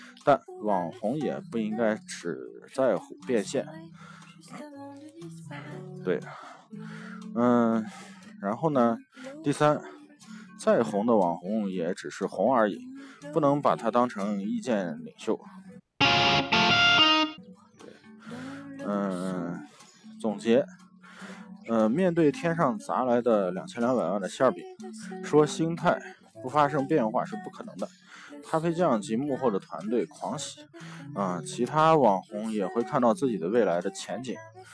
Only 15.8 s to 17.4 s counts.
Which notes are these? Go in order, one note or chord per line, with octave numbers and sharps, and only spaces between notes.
C#4 F4
A3 F4
D3 F5
D#4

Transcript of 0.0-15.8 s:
但网红也不应该只在乎变现。对，嗯，然后呢？第三，再红的网红也只是红而已，不能把它当成意见领袖。